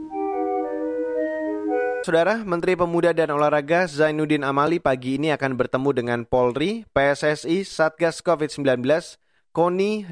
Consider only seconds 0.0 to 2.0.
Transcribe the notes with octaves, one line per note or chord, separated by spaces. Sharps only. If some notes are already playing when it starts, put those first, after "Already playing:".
Already playing: D#4
G4 G5
F#5
B4
F#5
D#4
D5
B4
D#4
D#5
D#4
G#4
B4 F#5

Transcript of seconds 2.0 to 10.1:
Saudara. Menteri Pemuda dan Olahraga Zainuddin Amali pagi ini akan bertemu dengan Polri, PSSI, Satgas COVID-19, KONI,